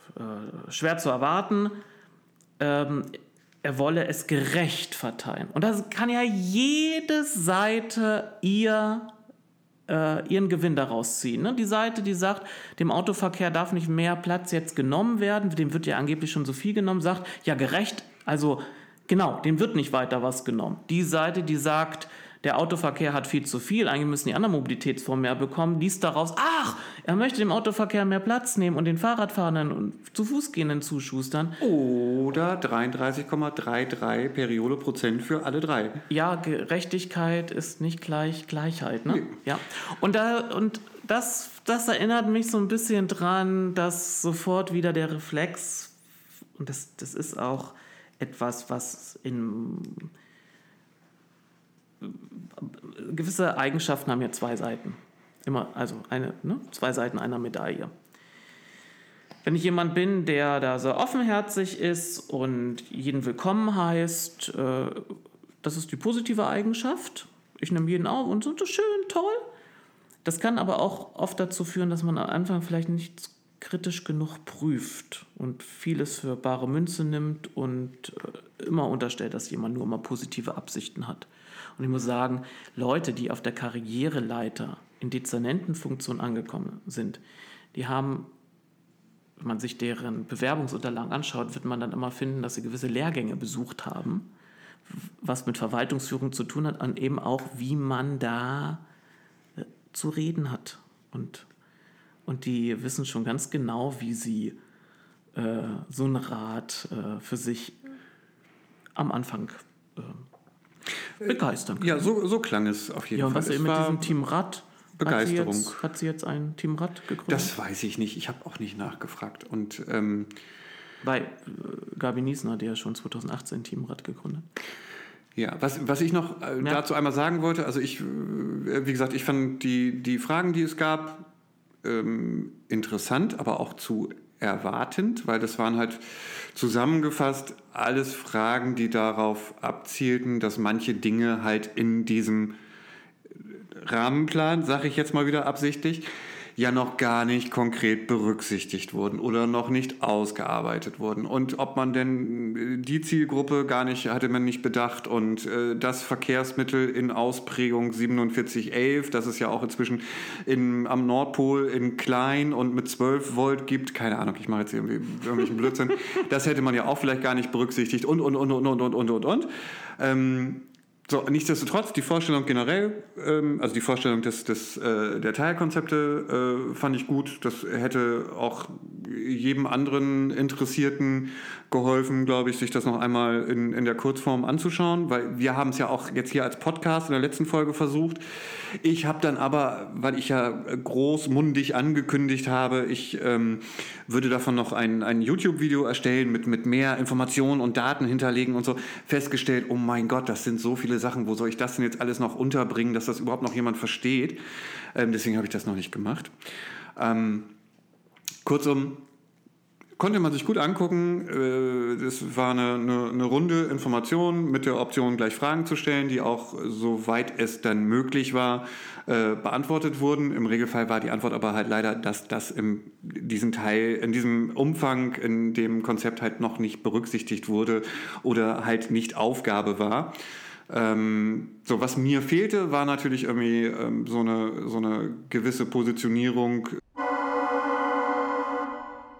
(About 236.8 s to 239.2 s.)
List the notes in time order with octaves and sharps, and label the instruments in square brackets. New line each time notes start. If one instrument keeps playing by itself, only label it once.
[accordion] B3 C#4 D4 B4 B5 C6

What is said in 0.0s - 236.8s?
äh, schwer zu erwarten. Ähm, er wolle es gerecht verteilen. Und das kann ja jede Seite ihr äh, ihren Gewinn daraus ziehen. Ne? Die Seite, die sagt, dem Autoverkehr darf nicht mehr Platz jetzt genommen werden, dem wird ja angeblich schon so viel genommen, sagt, ja gerecht, also genau, dem wird nicht weiter was genommen. Die Seite, die sagt, der Autoverkehr hat viel zu viel, eigentlich müssen die anderen Mobilitätsformen mehr bekommen, liest daraus, ach, er möchte dem Autoverkehr mehr Platz nehmen und den Fahrradfahrenden und zu Fußgehenden zuschustern. Oder 33,33 Periode Prozent für alle drei. Ja, Gerechtigkeit ist nicht gleich Gleichheit, ne? Nee. Ja. Und, da, und das, das erinnert mich so ein bisschen dran, dass sofort wieder der Reflex, und das, das ist auch etwas, was in gewisse Eigenschaften haben ja zwei Seiten. Immer, also eine, ne? zwei Seiten einer Medaille. Wenn ich jemand bin, der da so offenherzig ist und jeden willkommen heißt, äh, das ist die positive Eigenschaft. Ich nehme jeden auf und so, schön, toll. Das kann aber auch oft dazu führen, dass man am Anfang vielleicht nicht kritisch genug prüft und vieles für bare Münze nimmt und äh, immer unterstellt, dass jemand nur mal positive Absichten hat. Und ich muss sagen, Leute, die auf der Karriereleiter in Dezernentenfunktion angekommen sind, die haben, wenn man sich deren Bewerbungsunterlagen anschaut, wird man dann immer finden, dass sie gewisse Lehrgänge besucht haben, was mit Verwaltungsführung zu tun hat und eben auch, wie man da äh, zu reden hat. Und, und die wissen schon ganz genau, wie sie äh, so einen Rat äh, für sich am Anfang äh, begeistern kann. Ja, so, so klang es auf jeden ja, Fall. Ja, was eben mit diesem Team Rad Begeisterung. Hat sie jetzt, hat sie jetzt ein Team Rad gegründet? Das weiß ich nicht. Ich habe auch nicht nachgefragt. Und ähm, Weil äh, Gabi Niesen hat ja schon 2018 Team Rad gegründet. Ja, was, was ich noch äh, Ja. dazu einmal sagen wollte, also ich, äh, wie gesagt, ich fand die, die Fragen, die es gab, ähm, interessant, aber auch zu erwartend, weil das waren halt zusammengefasst alles Fragen, die darauf abzielten, dass manche Dinge halt in diesem Rahmenplan, sage ich jetzt mal wieder absichtlich, ja noch gar nicht konkret berücksichtigt wurden oder noch nicht ausgearbeitet wurden. Und ob man denn äh, die Zielgruppe gar nicht, hatte man nicht bedacht und äh, das Verkehrsmittel in Ausprägung 4711, das es ja auch inzwischen in, am Nordpol in klein und mit 12 Volt gibt, keine Ahnung, ich mache jetzt irgendwie irgendwelchen Blödsinn, das hätte man ja auch vielleicht gar nicht berücksichtigt und, und, und, und, und, und, und, und. Ähm, so, nichtsdestotrotz, die Vorstellung generell, ähm, also die Vorstellung des, des, äh, der Teilkonzepte äh, fand ich gut. Das hätte auch jedem anderen Interessierten geholfen, glaube ich, sich das noch einmal in, in der Kurzform anzuschauen, weil wir haben es ja auch jetzt hier als Podcast in der letzten Folge versucht. Ich habe dann aber, weil ich ja großmundig angekündigt habe, ich ähm, würde davon noch ein, ein YouTube-Video erstellen mit, mit mehr Informationen und Daten hinterlegen und so, festgestellt, oh mein Gott, das sind so viele Sachen, wo soll ich das denn jetzt alles noch unterbringen, dass das überhaupt noch jemand versteht. Ähm, deswegen habe ich das noch nicht gemacht. Ähm, kurzum, konnte man sich gut angucken. Äh, Das war eine, eine, eine runde Information mit der Option, gleich Fragen zu stellen, die auch, soweit es dann möglich war, äh, beantwortet wurden. Im Regelfall war die Antwort aber halt leider, dass das in diesem Teil, in diesem Umfang, in dem Konzept halt noch nicht berücksichtigt wurde oder halt nicht Aufgabe war. Ähm, so, was mir fehlte, war natürlich irgendwie ähm, so, eine, so eine gewisse Positionierung,